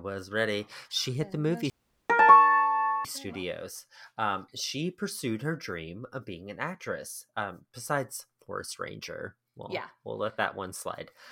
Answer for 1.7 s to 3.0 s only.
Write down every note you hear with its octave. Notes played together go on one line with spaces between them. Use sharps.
A#4
A5
C#6